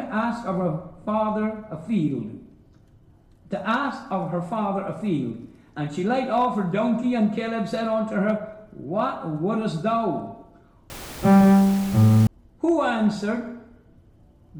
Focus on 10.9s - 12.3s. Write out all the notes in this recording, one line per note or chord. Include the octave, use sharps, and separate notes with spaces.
G3
A2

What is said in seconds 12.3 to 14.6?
Who answered,